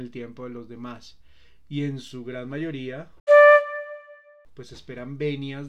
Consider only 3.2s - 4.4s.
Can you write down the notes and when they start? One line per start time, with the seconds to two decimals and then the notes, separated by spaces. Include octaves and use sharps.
3.28 D5